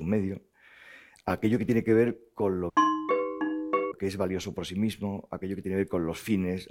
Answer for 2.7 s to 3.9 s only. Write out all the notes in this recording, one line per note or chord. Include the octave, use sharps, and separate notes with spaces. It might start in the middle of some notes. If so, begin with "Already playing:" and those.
D#4 C6
G4 B4
D#4
G4 B4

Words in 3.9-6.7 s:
que es valioso por sí mismo, aquello que tiene que ver con los fines,